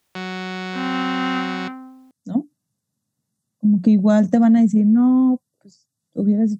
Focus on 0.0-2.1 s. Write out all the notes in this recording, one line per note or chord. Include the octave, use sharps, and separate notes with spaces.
F#3
C4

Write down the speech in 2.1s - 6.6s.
¿No? Como que igual te van a decir, no, pues hubieras dicho.